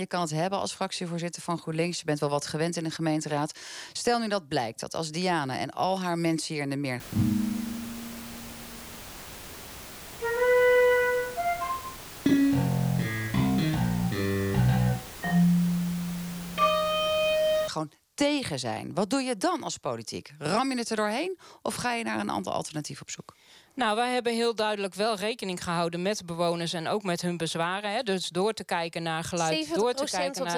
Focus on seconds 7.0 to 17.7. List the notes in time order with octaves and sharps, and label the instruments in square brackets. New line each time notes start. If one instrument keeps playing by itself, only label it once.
[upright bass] G#2 A#3
[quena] A#4
B4
F5
C6
[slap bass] C#4
F1
A2
C2
D#3
A#1
G2
B1
B1
[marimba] F3 A#6
[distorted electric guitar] D#5 [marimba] D6